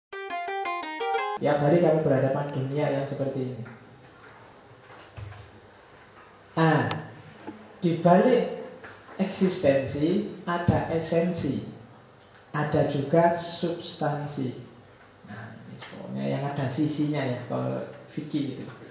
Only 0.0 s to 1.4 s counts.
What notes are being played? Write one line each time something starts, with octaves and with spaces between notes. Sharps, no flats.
G4
F4
G4
F4
D#4
G4 A#4
A#4
G#4 C5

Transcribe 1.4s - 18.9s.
Yang hari kami berhadapan dunia yang seperti ini. Nah, di balik eksistensi ada esensi, ada juga substansi. Nah, ini pokoknya yang ada sisinya ya kalau fikih itu.